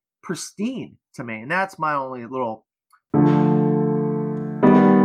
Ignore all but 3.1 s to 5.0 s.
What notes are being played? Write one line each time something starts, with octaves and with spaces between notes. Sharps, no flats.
D3 F3 A3
D#3 G3 B3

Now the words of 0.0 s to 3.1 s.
pristine to me, and that's my only little